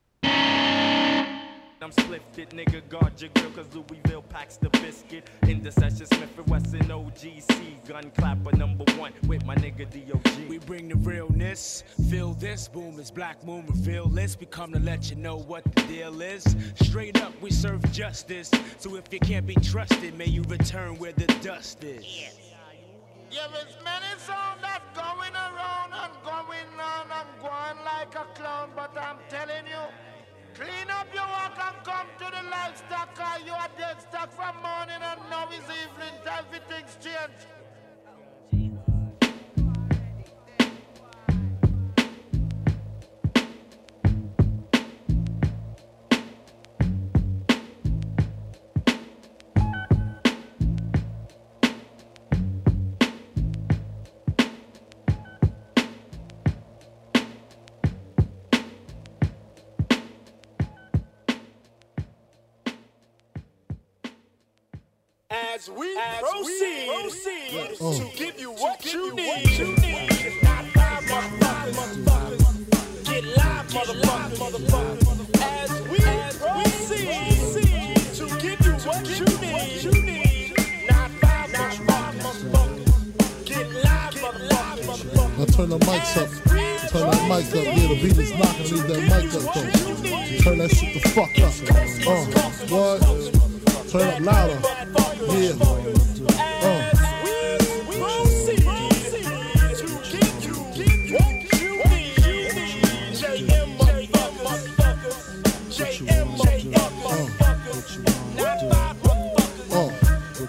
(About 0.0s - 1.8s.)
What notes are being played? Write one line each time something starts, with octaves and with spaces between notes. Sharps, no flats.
C#4 D#4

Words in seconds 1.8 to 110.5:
I'm splifted. Nigga, guard your grill, cause Louisville packs the biscuit. In the session, Smith and Wesson OGC. Gun clapper number one with my nigga DOG. We bring the realness. Feel this, boom, it's Black Moon reveal list. We come to let you know what the deal is. Straight up, we serve justice. So if you can't be trusted, may you return where the dust is. Yeah, there's many sound that's going around and going on and going like a clown, but I'm telling you, clean up your work and come to the livestock, cause you are dead stock from morning and now is evening, everything's changed. As we As proceed, we proceed to to give you what give you you need. what you need. Not five motherfuckers. Get live, motherfuckers. As we proceed to give you what you need. Not five motherfuckers. Get live, motherfuckers. Now turn the mics up. Turn that mic up. Yeah, the beat is knocking. Leave that mic up though. Turn that shit the fuck up. Uh, what? Turn it up louder. Uh. Uh.